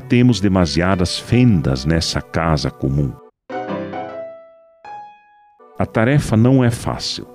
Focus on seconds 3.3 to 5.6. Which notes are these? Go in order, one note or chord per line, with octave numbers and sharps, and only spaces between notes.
C4 D#4 G4 F#5
G2 E3 G3 C5 D5
C4 E4 G#4 F#5 G5
E5
G#5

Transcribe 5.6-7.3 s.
A tarefa não é fácil,